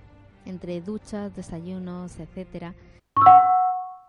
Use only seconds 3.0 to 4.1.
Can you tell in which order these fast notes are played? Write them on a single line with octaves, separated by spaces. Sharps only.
C#6 E6 F#5